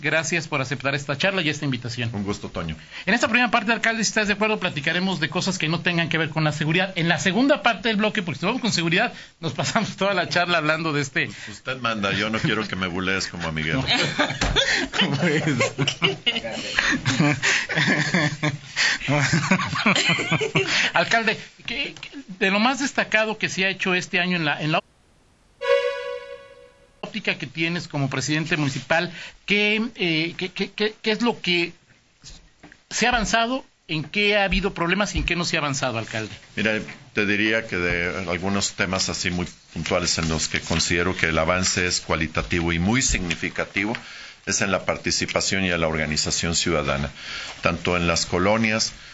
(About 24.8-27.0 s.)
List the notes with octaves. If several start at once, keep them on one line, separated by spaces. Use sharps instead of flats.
B4 C#5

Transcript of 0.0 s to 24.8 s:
Gracias por aceptar esta charla y esta invitación. Un gusto, Toño. En esta primera parte, alcalde, si estás de acuerdo, platicaremos de cosas que no tengan que ver con la seguridad. En la segunda parte del bloque, porque si vamos con seguridad, nos pasamos toda la charla hablando de este. Pues usted manda, yo no quiero que me bulees como a Miguel. alcalde, de lo más destacado que se ha hecho este año en la, en la